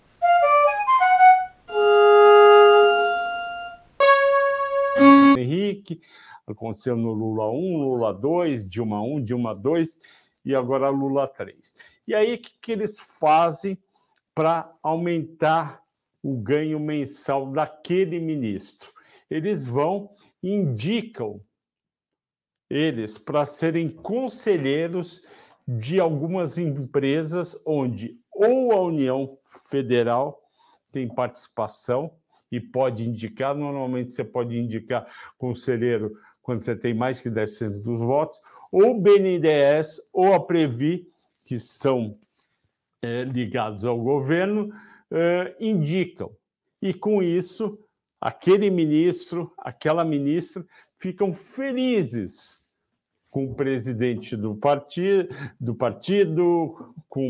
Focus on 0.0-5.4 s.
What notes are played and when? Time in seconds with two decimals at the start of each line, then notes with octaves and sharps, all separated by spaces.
0.22 F5
0.42 D5
0.66 G#5
0.87 C6
1.00 F#5
1.18 F#5
1.72 G#4 F5
4.00 C#5
4.98 C#4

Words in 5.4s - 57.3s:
Henrique, aconteceu no Lula 1, Lula 2, Dilma 1, Dilma 2, e agora Lula 3. E aí, o que, que eles fazem para aumentar o ganho mensal daquele ministro? Eles vão indicam eles para serem conselheiros de algumas empresas onde ou a União Federal tem participação e pode indicar, normalmente você pode indicar conselheiro quando você tem mais que 10% dos votos, ou o BNDES ou a Previ, que são é, ligados ao governo, é, indicam. E com isso, aquele ministro, aquela ministra ficam felizes com o presidente do partido, do partido, com